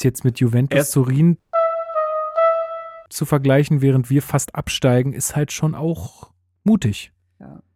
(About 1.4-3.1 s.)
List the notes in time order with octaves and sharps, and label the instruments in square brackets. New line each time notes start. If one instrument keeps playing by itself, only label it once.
[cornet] E5
D#5
E5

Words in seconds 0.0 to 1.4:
jetzt mit Juventus Turin